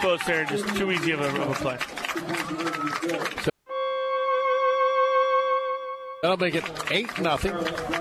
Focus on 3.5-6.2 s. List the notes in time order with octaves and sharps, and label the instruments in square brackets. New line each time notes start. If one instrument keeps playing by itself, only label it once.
[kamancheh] C5 C#6